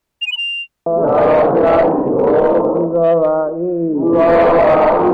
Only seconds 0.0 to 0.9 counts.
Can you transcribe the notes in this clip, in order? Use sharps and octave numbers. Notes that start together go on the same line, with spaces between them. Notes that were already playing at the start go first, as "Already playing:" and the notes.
F7
D#7
F#7
F7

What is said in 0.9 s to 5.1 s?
သာရောဘုရားကြီးကိုပူဇော်ပါ၏ပူဇော်ပါ၏